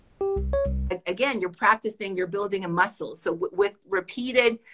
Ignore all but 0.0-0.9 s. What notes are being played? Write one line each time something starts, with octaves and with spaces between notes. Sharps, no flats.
G4
C2
C#5
C2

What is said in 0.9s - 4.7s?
again you're practicing you're building a muscle. So w- with repeated